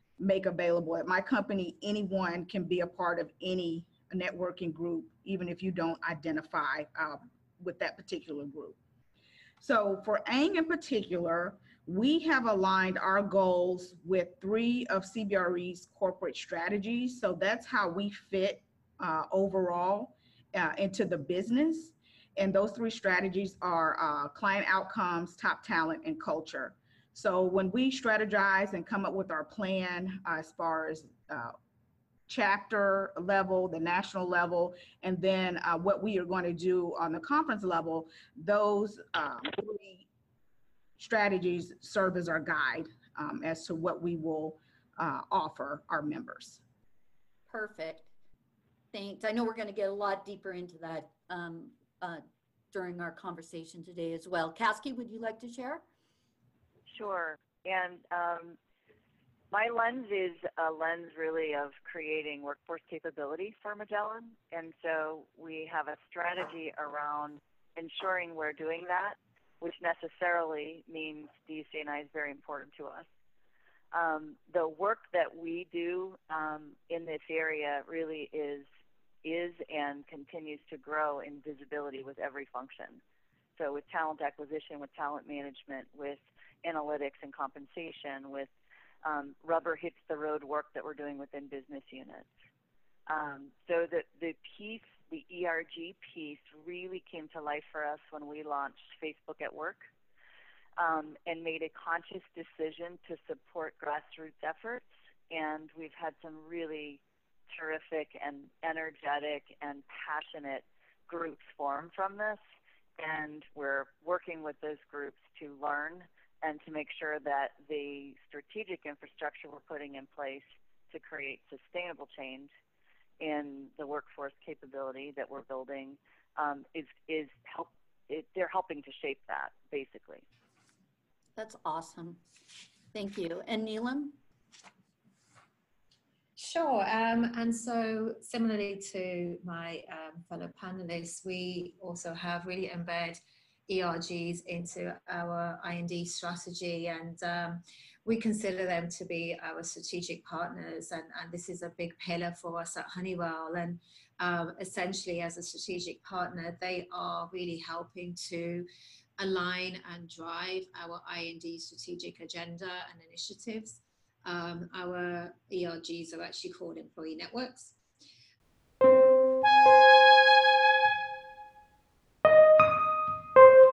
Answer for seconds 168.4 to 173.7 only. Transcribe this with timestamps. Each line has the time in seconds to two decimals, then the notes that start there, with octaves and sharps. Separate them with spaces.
168.81 C4 C5
169.43 G#5
169.66 C5
172.25 D#5
172.60 D#6
173.36 C5